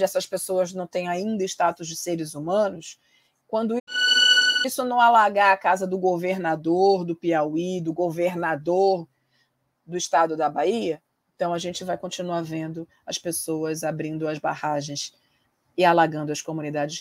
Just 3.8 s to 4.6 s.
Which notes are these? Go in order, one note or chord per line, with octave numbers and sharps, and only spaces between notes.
F#6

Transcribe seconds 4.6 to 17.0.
isso não alagar a casa do governador do Piauí, do governador do estado da Bahia, então a gente vai continuar vendo as pessoas abrindo as barragens e alagando as comunidades